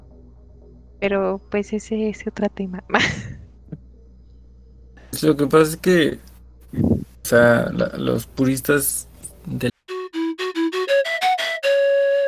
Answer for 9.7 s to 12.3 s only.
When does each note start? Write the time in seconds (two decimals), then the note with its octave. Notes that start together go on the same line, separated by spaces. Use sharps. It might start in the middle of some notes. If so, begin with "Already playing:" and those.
9.89 F#4
10.13 E4
10.38 F#4
10.55 E4
10.72 F#4
10.88 C#5
11.05 E5
11.21 F#5
11.38 E5
11.63 C#5